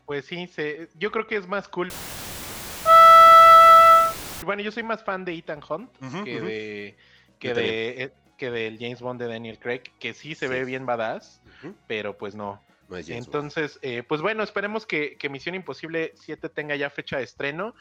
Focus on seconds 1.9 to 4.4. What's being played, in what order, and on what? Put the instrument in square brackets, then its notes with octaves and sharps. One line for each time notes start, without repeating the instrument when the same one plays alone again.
[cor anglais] E5